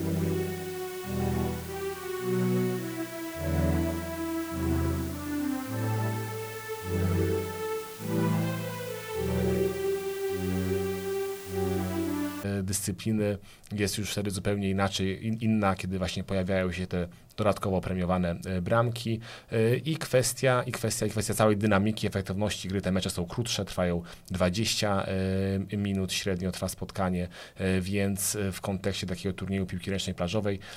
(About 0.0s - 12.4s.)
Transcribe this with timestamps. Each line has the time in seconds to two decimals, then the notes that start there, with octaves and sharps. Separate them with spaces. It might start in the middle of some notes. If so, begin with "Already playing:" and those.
Already playing: F#2 E3 G3
0.15 F#4
1.02 E2 B2 G3
1.60 G4
1.88 F#4
2.17 B2 F#3 F#4
2.75 E4
3.33 E2 D3 F#3
4.49 E2 C3 F#3
5.07 D4
5.36 C4
5.64 A2 G3 A4
6.80 F#2 E3 G3
7.96 A2 E3 G3 B4
8.25 C5
8.54 B4
8.83 A4
9.12 E2 B2 F#3 G4
10.27 F#2 F#3
11.44 F#2 F#3 G4
11.72 E4
12.01 D4